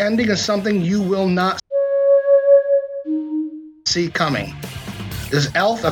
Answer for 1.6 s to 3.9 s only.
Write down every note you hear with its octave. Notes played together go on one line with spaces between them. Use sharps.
C#5
D#4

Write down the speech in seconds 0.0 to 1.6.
ending is something you will not